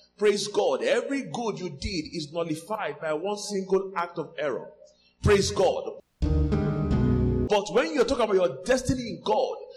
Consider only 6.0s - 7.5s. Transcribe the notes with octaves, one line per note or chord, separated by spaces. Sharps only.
D2 D3 D#3
D#2 D3 G3 G#3
B1 F#2 B2 G#3